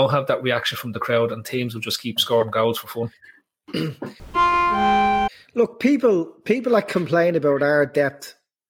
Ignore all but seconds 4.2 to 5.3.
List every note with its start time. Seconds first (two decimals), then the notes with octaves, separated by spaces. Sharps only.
4.35 F4
4.72 G#3 G5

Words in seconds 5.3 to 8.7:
Look, people people that complain about our depth